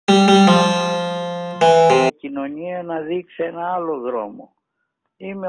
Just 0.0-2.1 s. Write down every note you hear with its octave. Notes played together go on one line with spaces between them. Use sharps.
G3
G3
F3
E3
C3